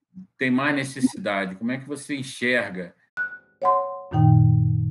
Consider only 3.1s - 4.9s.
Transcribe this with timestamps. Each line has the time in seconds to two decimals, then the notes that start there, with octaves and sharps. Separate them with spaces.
3.17 F#6
3.62 C#5 F#5 C6
4.11 F#2 A#2 D#3 D#4 G5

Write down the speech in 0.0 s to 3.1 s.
tem mais necessidade? Como é que você enxerga,